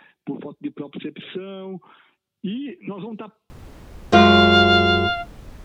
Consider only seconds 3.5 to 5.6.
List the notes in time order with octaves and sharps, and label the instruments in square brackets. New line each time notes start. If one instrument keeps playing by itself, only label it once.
[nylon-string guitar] F#2 G#3 F4 [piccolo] F5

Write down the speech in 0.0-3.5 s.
por falta de propriocepção, e nós vamos estar